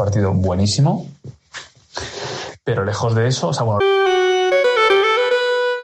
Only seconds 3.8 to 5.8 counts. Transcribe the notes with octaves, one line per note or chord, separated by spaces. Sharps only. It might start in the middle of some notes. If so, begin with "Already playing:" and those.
Already playing: G4
F#4
C#5
B4
A4
G4
A4
B4
B4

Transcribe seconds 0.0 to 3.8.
partido buenísimo. Pero lejos de eso, o sea, bueno,